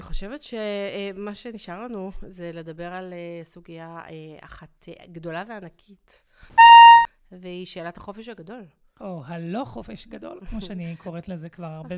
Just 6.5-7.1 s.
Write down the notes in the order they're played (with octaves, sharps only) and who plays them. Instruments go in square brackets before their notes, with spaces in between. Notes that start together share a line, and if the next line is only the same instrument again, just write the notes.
[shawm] A#5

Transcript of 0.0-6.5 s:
חושבת שמה שנשאר לנו זה לדבר על אה, סוגיה אה, אחת גדולה וענקית,